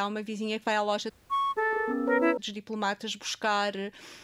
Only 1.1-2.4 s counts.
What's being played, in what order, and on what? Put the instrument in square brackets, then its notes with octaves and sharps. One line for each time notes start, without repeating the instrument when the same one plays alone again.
[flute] C#6
[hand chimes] G#4 A6 [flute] A4
[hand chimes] G#4 A#4
B3 C#4 E6
[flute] A#4 [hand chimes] B4 C#5 A#5
[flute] E4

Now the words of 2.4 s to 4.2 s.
dos diplomatas buscar